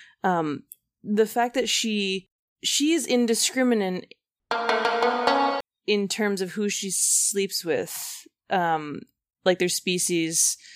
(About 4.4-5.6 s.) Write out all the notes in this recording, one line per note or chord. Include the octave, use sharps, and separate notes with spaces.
A#3
A3
A#3
B3
C#4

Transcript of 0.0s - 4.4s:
um, the fact that she she is indiscriminate